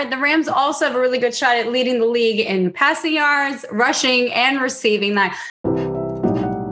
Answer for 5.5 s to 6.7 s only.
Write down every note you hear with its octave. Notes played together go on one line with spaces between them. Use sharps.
C2 C3 E3 G3 B4
E5
B1 A2 G3 D#4 F#5
F#5